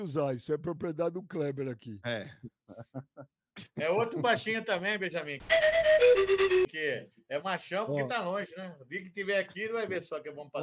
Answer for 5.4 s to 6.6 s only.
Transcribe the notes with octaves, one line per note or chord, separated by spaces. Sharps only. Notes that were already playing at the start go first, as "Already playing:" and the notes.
E5
D#5
E5
D#5
B4
G4
G4
G4
F#4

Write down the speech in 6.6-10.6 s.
que é machão porque Ó. tá longe, né? O dia que tiver aqui, ele vai ver só que é bom pra